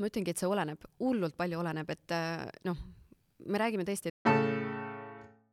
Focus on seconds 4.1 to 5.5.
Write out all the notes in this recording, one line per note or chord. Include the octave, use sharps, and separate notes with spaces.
A2 C#3 A4 A5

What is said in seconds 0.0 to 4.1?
ma ütlengi, et see oleneb, hullult palju oleneb, et äh, noh, me räägime tõesti,